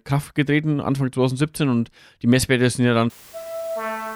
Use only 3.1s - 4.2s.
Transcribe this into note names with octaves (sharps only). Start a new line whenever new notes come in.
E5
A3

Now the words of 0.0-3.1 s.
Kraft getreten, Anfang 2017 und die Messwerte sind ja dann